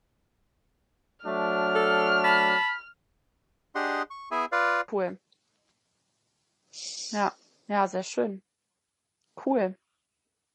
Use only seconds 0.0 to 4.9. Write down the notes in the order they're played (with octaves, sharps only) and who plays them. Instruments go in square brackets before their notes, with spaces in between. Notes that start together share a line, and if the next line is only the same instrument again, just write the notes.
[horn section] F#3 A3 D4 [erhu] F6
[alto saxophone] A4
[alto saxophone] A5 [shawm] B5
[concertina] D4 G4 G#4 D#5 F#5 C6
C#6
B3 E4 G#4 E5 G#5
F4 B4 D5 F5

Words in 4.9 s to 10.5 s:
cool. Ja, ja, sehr schön. Cool.